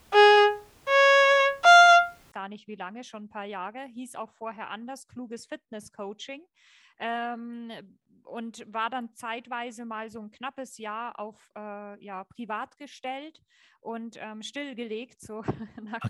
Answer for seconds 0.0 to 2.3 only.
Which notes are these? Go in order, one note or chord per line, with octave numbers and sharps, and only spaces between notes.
G#4
C#5
F5